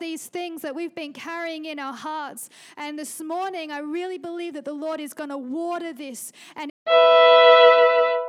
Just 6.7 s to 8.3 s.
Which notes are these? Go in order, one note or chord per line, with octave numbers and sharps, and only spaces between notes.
B4 E5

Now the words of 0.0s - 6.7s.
these things that we've been carrying in our hearts. And this morning, I really believe that the Lord is going to water this and